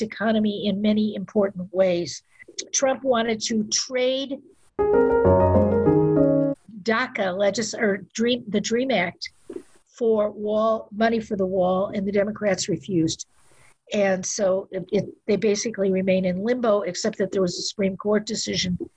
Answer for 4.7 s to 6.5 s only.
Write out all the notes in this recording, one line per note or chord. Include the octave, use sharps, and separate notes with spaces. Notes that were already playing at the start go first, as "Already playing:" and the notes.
G#4
C4 A#4
A#4
F#2 C#5
D#5
G#3 C5
A#4
D#3 G#4
C#4 D#5